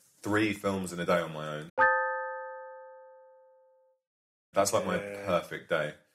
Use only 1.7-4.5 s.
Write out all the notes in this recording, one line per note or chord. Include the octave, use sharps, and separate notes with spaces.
C5 A5 D#6 G6 A6